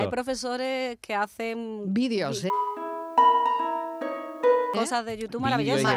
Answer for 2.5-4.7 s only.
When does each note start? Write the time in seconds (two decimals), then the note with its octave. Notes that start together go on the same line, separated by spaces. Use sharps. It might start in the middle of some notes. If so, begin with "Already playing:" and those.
Already playing: G#4 B5
2.77 E4
3.18 A#4 B5
3.45 A#5
3.59 E4
4.01 D#4 C#5
4.43 A#4 B4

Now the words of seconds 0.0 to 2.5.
Hay profesores que hacen Vídeos, ¿eh?